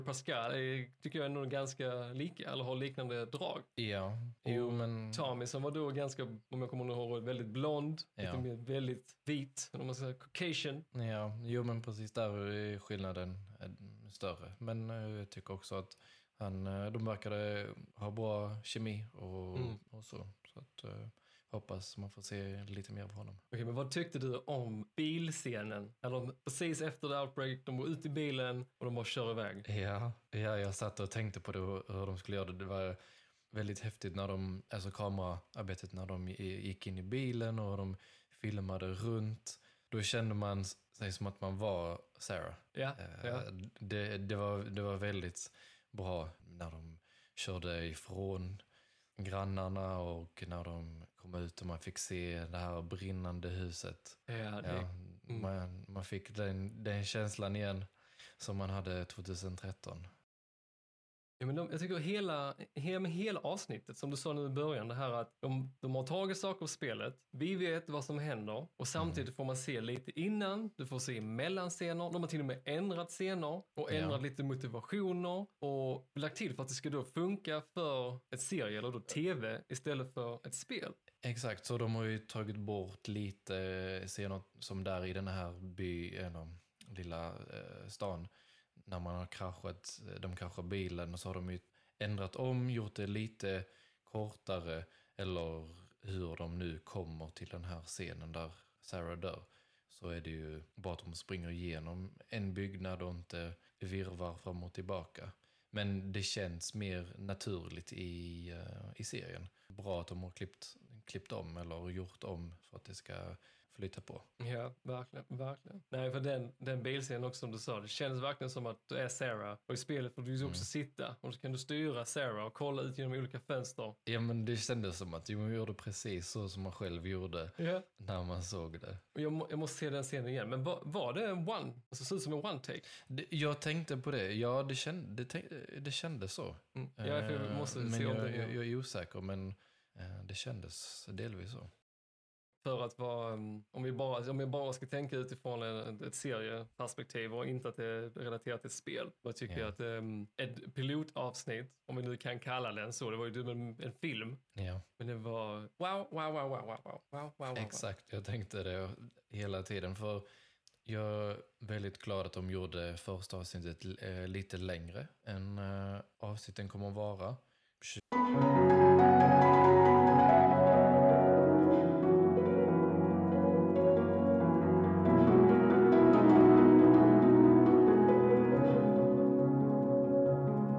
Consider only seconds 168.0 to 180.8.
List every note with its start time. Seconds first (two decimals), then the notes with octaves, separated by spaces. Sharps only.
168.12 B3 B5
168.34 C#3
168.41 A#5
168.55 F#2
168.70 G#5
168.77 F#3
168.98 B3 F#5
169.20 C#3 G#5
169.42 F#2 B5
169.53 B5
169.64 F#3 A#5
169.85 B3 B5
170.07 C#3 G#5
170.19 F#5
170.29 F#2 E5
170.50 F#3 C#5
170.67 C#5
170.72 B3 D#5
170.93 C#3 C#5
171.09 A#4
171.15 F#2 B4
171.36 F#3 D#4
171.58 C#4 E4
171.80 E3
172.02 F#2 F#4
172.23 A#3
172.37 B4
172.45 C#4 A#4
172.68 E3
172.89 F#2
173.10 A#3
173.32 C#4 B4
173.53 E3
173.76 F#2 C#5
173.97 A#3
174.18 C#4
174.40 E3
174.62 F#2
174.84 A#3
175.05 B2 E4
175.27 G#3 F#4
175.49 B2 A#4
175.70 B3 F#4
175.92 B2 E4
176.13 G#3 D#4
176.29 F#4
176.35 B2 E4
176.56 B3 D#4
176.79 B2 E4
176.94 F#4
177.00 G#3 E4
177.22 B2 D#4
177.43 B3 E4
177.66 B2 F#4
177.87 G#3 G#4
178.08 B2 B4
178.30 B3 A#4
178.52 C#3 B4
178.73 G#3
178.96 C#3 C#5
179.17 C#4
179.38 C#3
179.60 G#3
179.82 C#3
180.04 C#4
180.26 C#3
180.47 G#3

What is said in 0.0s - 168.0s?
Pascal är, tycker jag är nog ganska lika, eller har liknande drag. Ja, jo men... Tommy som var då ganska, om jag kommer ihåg, väldigt blond, ja. lite mer väldigt vit, om man säger caucasian. Ja, jo men precis där är skillnaden större. Men eh, jag tycker också att han, eh, de verkade ha bra kemi och, mm. och så. så att, eh, hoppas man får se lite mer av honom. Okej, men vad tyckte du om bilscenen? Eller precis efter the outbreak, de går ut i bilen och de bara kör iväg. Ja, ja jag satt och tänkte på det, hur de skulle göra det. Det var väldigt häftigt när de, alltså kameraarbetet när de gick in i bilen och de filmade runt. Då kände man sig som att man var Sarah. Ja, ja. Eh, det, det, var, det var väldigt bra när de körde ifrån grannarna och när de kom ut och man fick se det här brinnande huset. Ja, det... ja, mm. man, man fick den, den känslan igen som man hade 2013. Ja, men de, jag tycker hela, hela, hela avsnittet, som du sa nu i början, det här att de, de har tagit saker av spelet, vi vet vad som händer och samtidigt mm. får man se lite innan, du får se mellanscener, de har till och med ändrat scener och ändrat ja. lite motivationer och lagt till för att det ska då funka för ett serie eller då tv istället för ett spel. Exakt, så de har ju tagit bort lite scener som där i den här by, eller lilla eh, stan när man har kraschat, eh, de kraschar bilen och så har de ju ändrat om, gjort det lite kortare eller hur de nu kommer till den här scenen där Sarah dör så är det ju bara att de springer igenom en byggnad och inte virvar fram och tillbaka. Men det känns mer naturligt i, uh, i serien. Bra att de har klippt, klippt om eller gjort om för att det ska flyta på. Ja, verkligen. verkligen. Nej, för den, den bilscenen också som du sa, det känns verkligen som att du är Sarah. Och i spelet får du också mm. sitta och så kan du styra Sarah och kolla ut genom olika fönster. Ja, men det kändes som att man gjorde precis så som man själv gjorde ja. när man såg det. Jag, må, jag måste se den scenen igen, men var, var det en one, alltså såg ut som en one take? Det, jag tänkte på det, ja det, känd, det, det kändes så. Mm. Ja, för jag måste uh, se om jag, det. Jag, jag är osäker, men uh, det kändes delvis så. För att vara, mm, om vi bara, om vi bara ska tänka utifrån ett, ett serieperspektiv och inte att det är relaterat till spel. Jag tycker yeah. att um, ett pilotavsnitt, om vi nu kan kalla den så, det var ju en, en film. Yeah. Men det var wow, wow, wow, wow, wow, wow, wow, wow. Exakt, jag tänkte det hela tiden. För jag är väldigt glad att de gjorde första avsnittet eh, lite längre än eh, avsnitten kommer att vara.